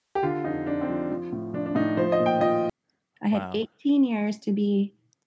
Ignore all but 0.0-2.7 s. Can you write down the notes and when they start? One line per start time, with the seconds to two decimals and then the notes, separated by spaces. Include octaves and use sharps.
0.15 G4
0.23 D3 F4
0.44 F2 D#4
0.67 F2 D4
0.81 C4
0.89 F3
1.11 F3
1.32 A2
1.54 F3 D4
1.66 D4
1.75 A2 D#4
1.97 F3 C5
2.12 D#5
2.19 A#2
2.26 G5
2.41 F3 D#5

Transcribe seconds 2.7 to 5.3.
I wow. had 18 years to be